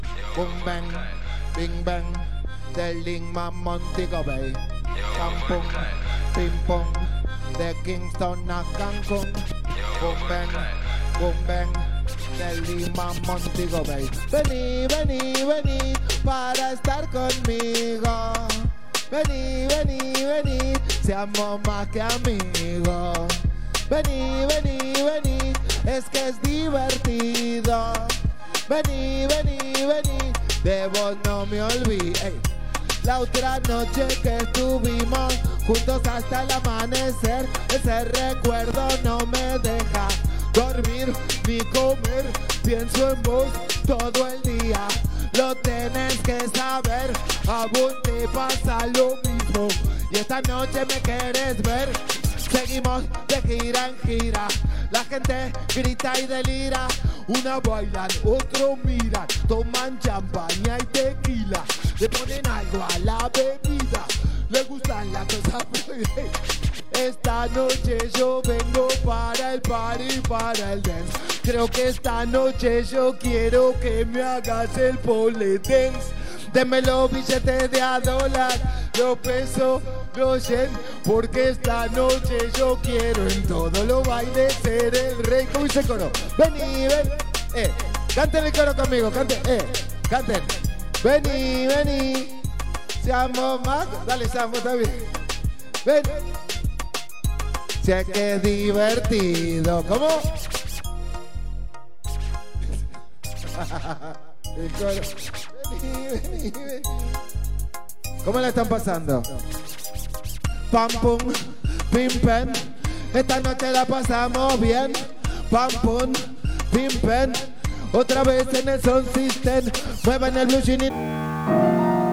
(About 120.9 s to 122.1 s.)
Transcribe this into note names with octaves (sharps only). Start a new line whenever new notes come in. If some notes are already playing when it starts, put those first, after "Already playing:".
Already playing: D#2 D#3 G5
C2 A#2 F3 D#5
F5
A#5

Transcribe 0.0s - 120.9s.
Boom, bang. Bing, bang. De Lima, Montego Bay. Pam, pum. Pim, pum. De Kingston a Cancún. Boom, bang. Boom, bang de Lima, Montego Bay. Vení, vení, vení para estar conmigo. Vení, vení, vení, seamos más que amigos. Vení, vení, vení, es que es divertido. Vení, vení, vení, de vos no me olvidé. La otra noche que estuvimos juntos hasta el amanecer, ese recuerdo no me deja dormir ni comer. Pienso en vos todo el día. Lo tenés que saber. A vos te pasa lo mismo. Y esta noche me quieres ver. Seguimos de gira en gira. La gente grita y delira. Una bailan, otro miran. Toman champaña y tequila. Le ponen algo a la bebida. Le gustan las cosas esta noche yo vengo para el party, para el dance. Creo que esta noche yo quiero que me hagas el pole dance. Deme los billetes de a dólar, los pesos, los yen, porque esta noche yo quiero en todo lo baile ser el rey. ¿Cómo dice el coro? Vení, ven, eh, canten el coro conmigo, canten, eh, canten. Vení, vení, seamos más, dale, seamos también. Ven. Que es divertido. ¿Cómo? ¿Cómo la están pasando? Pam pum, pim pam. Esta noche la pasamos bien. Pam pum, pim pam. Otra vez en el sound system. Mueven el blue y